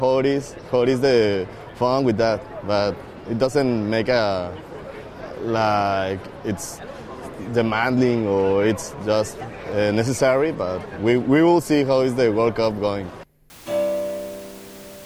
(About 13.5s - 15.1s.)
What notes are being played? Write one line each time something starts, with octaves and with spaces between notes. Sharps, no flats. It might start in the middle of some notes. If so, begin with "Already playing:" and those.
G2 C3 G3 E4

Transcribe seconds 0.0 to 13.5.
it is, how is the fun with that. But it doesn't make a like it's demanding or it's just uh, necessary. But we, we will see how is the World Cup going.